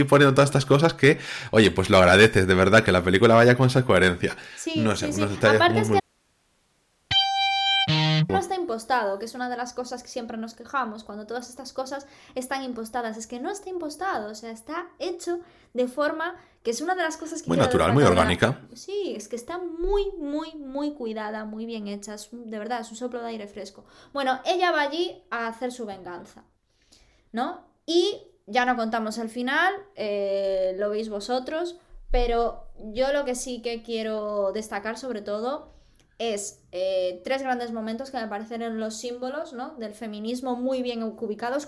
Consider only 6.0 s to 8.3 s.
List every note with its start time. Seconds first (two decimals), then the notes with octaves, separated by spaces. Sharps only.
7.12 G5
7.88 D#3